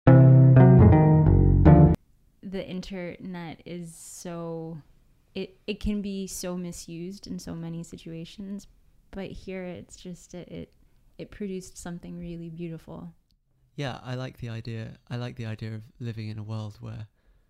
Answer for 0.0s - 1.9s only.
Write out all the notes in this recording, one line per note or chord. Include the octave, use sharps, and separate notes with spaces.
C3 E3
C3 F#3
F2 A2 G#3
D#3
F#1
D#2 D3 E3 F3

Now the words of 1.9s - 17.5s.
the internet is so it it can be so misused in so many situations, but here it's just it it, it produced something really beautiful. Yeah, I like the idea. I like the idea of living in a world where